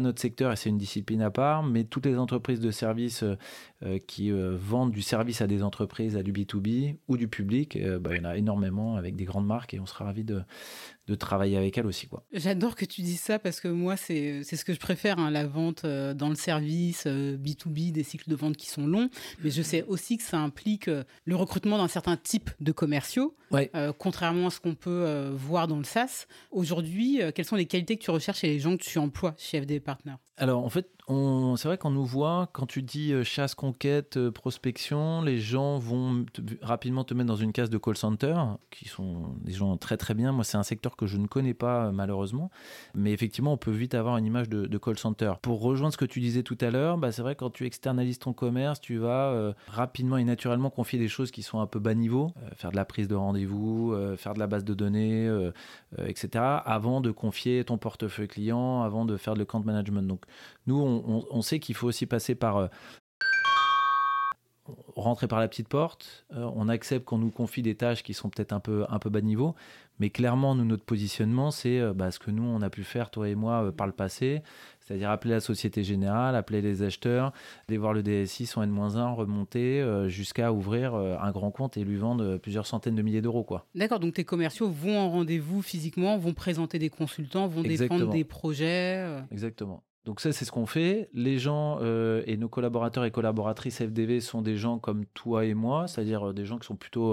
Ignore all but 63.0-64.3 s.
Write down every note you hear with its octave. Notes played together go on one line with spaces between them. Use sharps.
G6
D7
C#6
D#6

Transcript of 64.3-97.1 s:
rentrer par la petite porte. Euh, on accepte qu'on nous confie des tâches qui sont peut-être un peu un peu bas de niveau, mais clairement, nous, notre positionnement, c'est euh, bah, ce que nous on a pu faire toi et moi par le passé, c'est-à-dire appeler la Société Générale, appeler les acheteurs, aller voir le DSI son N-1, remonter jusqu'à ouvrir un grand compte et lui vendre plusieurs centaines de milliers d'euros, quoi. D'accord, donc tes commerciaux vont en rendez-vous physiquement, vont présenter des consultants, vont défendre des projets. Exactement. Donc ça, c'est ce qu'on fait. Les gens euh, et nos collaborateurs et collaboratrices FDV sont des gens comme toi et moi, c'est-à-dire euh, des gens qui sont plutôt